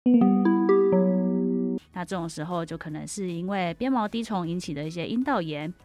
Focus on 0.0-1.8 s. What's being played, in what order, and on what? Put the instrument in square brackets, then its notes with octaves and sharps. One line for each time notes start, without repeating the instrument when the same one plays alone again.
[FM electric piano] B3
A#3
[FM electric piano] G3 [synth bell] B3
[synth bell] E4
G4
F#3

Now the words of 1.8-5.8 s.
那这种时候就可能是因为鞭毛滴虫引起的一些阴道炎。